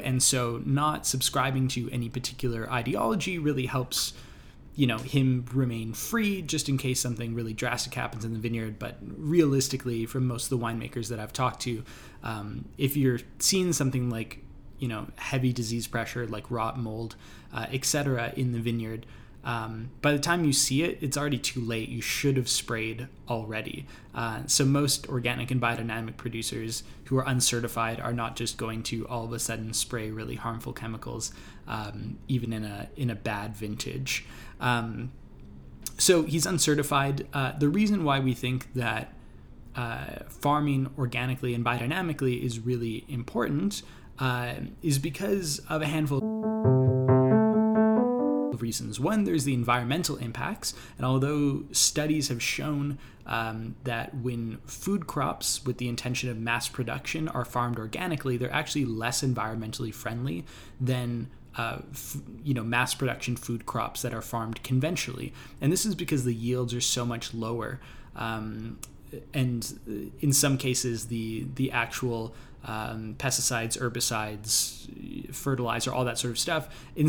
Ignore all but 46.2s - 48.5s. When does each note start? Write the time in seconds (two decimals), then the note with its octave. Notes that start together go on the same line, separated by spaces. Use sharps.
46.21 A3
46.43 A3
46.64 C3
46.87 C3
47.08 C3
47.31 A3
47.53 A3
47.75 A3
47.96 B3
48.19 D4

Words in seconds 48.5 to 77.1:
of reasons. One, there's the environmental impacts, and although studies have shown um, that when food crops with the intention of mass production are farmed organically, they're actually less environmentally friendly than uh, f- you know mass production food crops that are farmed conventionally, and this is because the yields are so much lower. Um, and in some cases, the the actual um, pesticides, herbicides, fertilizer, all that sort of stuff. In